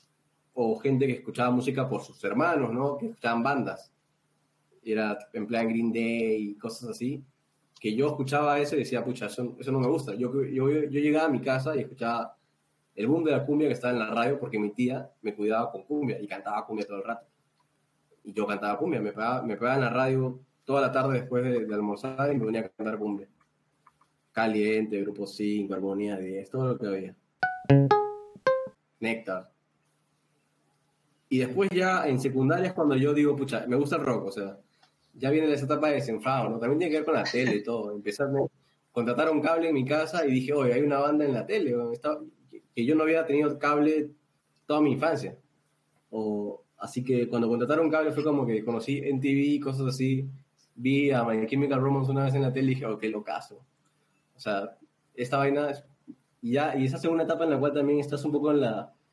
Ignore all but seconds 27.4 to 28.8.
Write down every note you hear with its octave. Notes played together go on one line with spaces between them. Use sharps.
F#5
C#3
G#4
C5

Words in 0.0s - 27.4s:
o gente que escuchaba música por sus hermanos, ¿no? Que escuchaban bandas. Era en plan Green Day y cosas así que yo escuchaba eso y decía, pucha, eso, eso no me gusta. Yo, yo, yo, llegaba a mi casa y escuchaba el boom de la cumbia que estaba en la radio porque mi tía me cuidaba con cumbia y cantaba cumbia todo el rato. Y yo cantaba cumbia, me pegaba, me pegaba en la radio toda la tarde después de, almorzar y me venía a cantar cumbia. Caliente, Grupo 5, Armonía 10, todo lo que había.